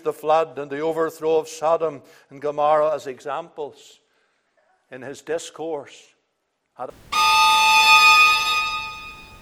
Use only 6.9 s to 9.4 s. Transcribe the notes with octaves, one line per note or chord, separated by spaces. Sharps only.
A5 D#6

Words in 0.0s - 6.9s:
the flood and the overthrow of Sodom and Gomorrah as examples in his discourse at